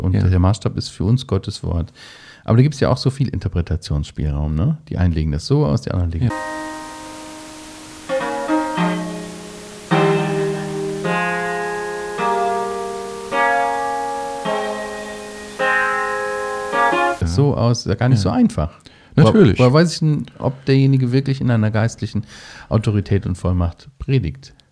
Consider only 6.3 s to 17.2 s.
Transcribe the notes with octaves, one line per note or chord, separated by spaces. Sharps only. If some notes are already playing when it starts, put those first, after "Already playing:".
Already playing: C4 D#4
C4
A#3 C#4
C4 D#4
F3 G#3
D#3 G3
F3 G#3
G3 A#3
A#3 C#4
G#3 C4
G#3 C4
A#3 C#4
C#4 F4